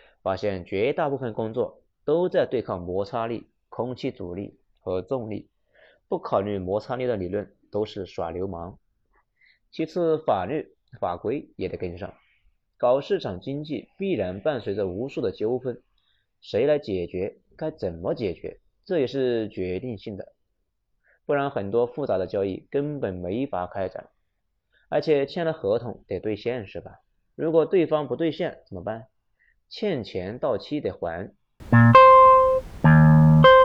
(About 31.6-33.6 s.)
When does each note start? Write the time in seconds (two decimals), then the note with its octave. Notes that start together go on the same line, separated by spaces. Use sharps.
31.72 A#2
31.95 C5
32.84 D#2
33.44 C5